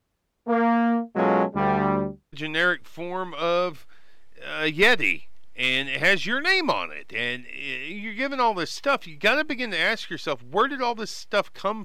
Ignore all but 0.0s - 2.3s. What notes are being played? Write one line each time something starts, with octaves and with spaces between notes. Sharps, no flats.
A#3
B2 F#3 G#3 C#4 F4 A4
D2 G3